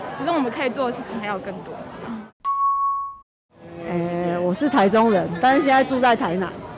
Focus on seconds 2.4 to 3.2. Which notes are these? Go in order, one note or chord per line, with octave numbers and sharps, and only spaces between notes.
C#6